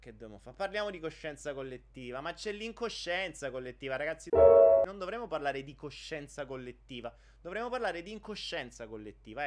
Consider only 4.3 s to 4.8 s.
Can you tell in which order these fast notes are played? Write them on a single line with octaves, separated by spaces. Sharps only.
A#4 E5 C#5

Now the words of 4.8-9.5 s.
Non dovremmo parlare di coscienza collettiva, dovremmo parlare di incoscienza collettiva.